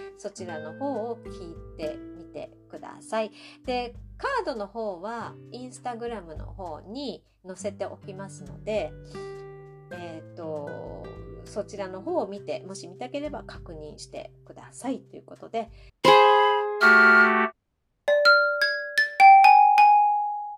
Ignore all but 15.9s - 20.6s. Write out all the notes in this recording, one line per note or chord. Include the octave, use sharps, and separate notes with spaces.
G#4 C5 B5
A3 F#4 G4 F6
D5
F6
G#6
A6
G5
G#5
G#5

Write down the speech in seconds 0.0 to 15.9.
そちらの方を聞いてみてください。でカードの方はインスタグラムの方に載せておきますのでえ、ー、とそちらの方を見て、もし見たければ確認してくださいということで、